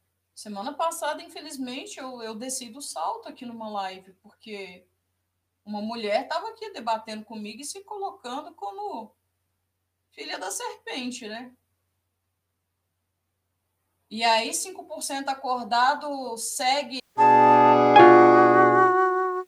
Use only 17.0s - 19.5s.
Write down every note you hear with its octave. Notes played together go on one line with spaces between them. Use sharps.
B2 D4 G#4 A5
F4 F#4 G#5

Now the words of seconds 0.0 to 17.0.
semana passada, infelizmente, eu, eu desci do salto aqui numa live, porque uma mulher estava aqui debatendo comigo e se colocando como filha da serpente, né? E aí, 5% acordado segue